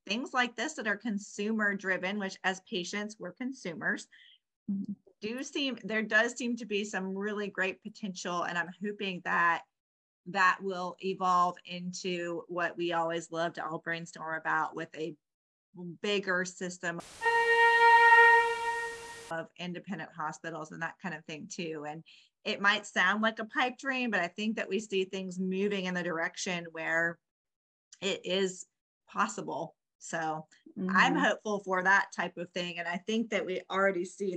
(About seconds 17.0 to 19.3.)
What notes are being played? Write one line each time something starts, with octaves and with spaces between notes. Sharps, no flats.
A#4 A#5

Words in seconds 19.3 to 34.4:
of independent hospitals and that kind of thing too. And it might sound like a pipe dream but i think that we see things moving in the direction where it is possible so mm-hmm. I'm hopeful for that type of thing. And I think that we already see